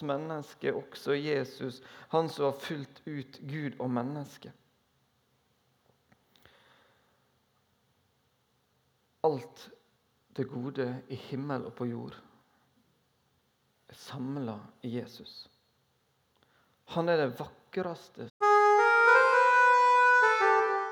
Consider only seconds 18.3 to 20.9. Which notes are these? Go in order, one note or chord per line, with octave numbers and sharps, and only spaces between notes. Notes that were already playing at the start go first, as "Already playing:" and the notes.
G#4
A#4
B4
C5
B4
A4
G4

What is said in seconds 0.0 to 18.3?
mennesker, er også Jesus, han som har fulgt ut Gud og mennesket. alt det gode i himmel og på jord er samla i Jesus. Han er det vakreste